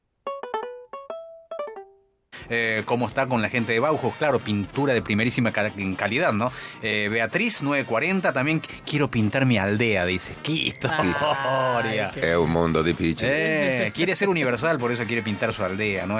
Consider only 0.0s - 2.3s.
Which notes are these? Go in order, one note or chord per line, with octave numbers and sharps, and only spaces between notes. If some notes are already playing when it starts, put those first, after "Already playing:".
C#5
B4
A4
B4
C#5
E5
E5
D5
A4
G4